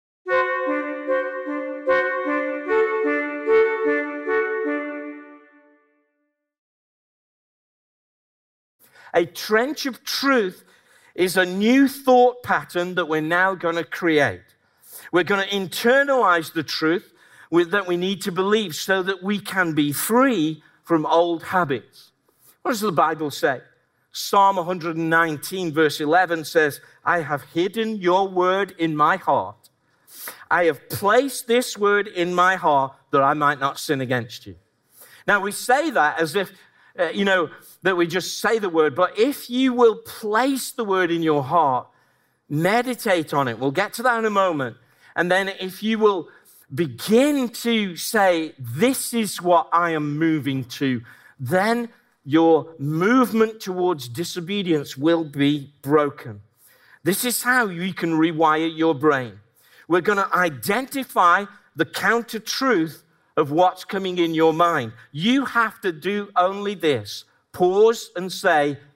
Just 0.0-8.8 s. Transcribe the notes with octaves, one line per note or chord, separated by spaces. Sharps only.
F#4 C5
D4
F#4 C5
D4
F#4 C5
D4
F#4 A4
D4
F#4 A4
D4
F#4 A4
D4